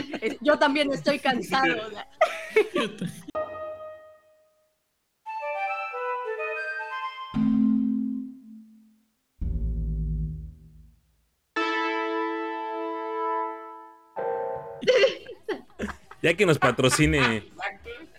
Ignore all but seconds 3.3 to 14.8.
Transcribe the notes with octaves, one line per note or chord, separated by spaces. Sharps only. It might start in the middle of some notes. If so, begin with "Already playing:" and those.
D#5
A5
D5
G5
E6
B4
A4
D#5
G6
A5
C6
C6
A3 C4
A1 D#2
E4 A4
A#4 C5 C#5 E5 G5 A5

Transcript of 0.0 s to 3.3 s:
es- yo también estoy cansado.